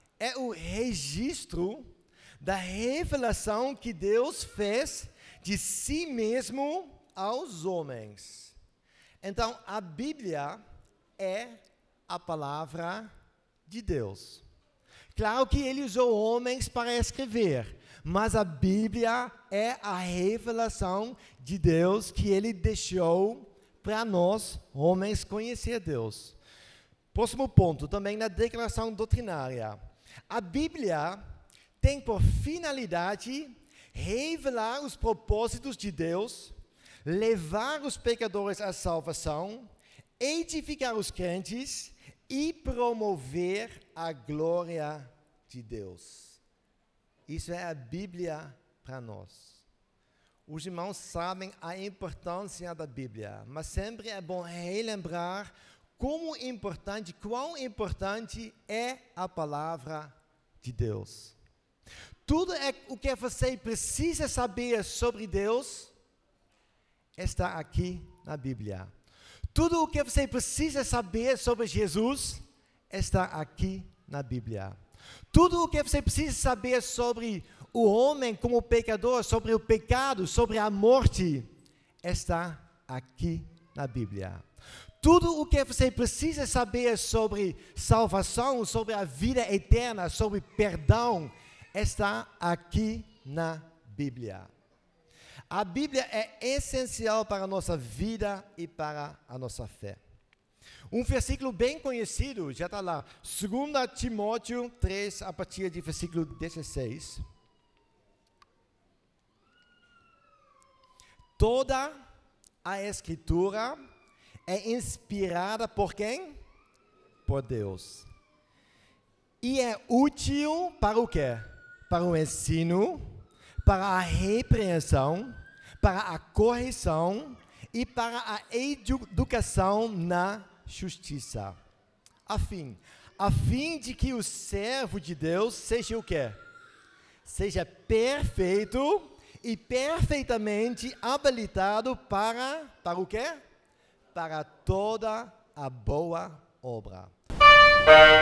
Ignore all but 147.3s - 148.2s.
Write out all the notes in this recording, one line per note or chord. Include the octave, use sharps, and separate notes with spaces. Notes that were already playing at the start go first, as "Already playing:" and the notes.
D5
D#3